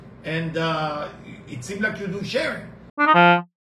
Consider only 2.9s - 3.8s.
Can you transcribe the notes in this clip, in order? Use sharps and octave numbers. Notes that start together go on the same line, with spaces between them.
D4
D#4
F3